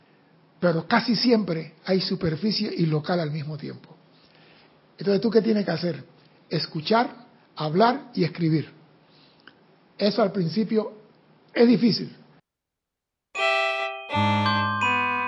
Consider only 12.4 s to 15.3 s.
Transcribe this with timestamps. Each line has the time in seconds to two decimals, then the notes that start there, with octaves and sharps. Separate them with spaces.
13.35 G4 E5 D#7 G7
14.09 G#2 D4
14.45 C6 D6 G6
14.81 B3 B5 D#7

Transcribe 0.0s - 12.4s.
pero casi siempre hay superficie y local al mismo tiempo. Entonces, ¿tú qué tienes que hacer? Escuchar, hablar y escribir. Eso al principio es difícil,